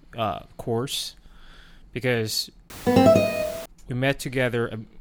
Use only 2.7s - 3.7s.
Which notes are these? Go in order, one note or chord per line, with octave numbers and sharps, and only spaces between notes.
B3
C4
E5
D#5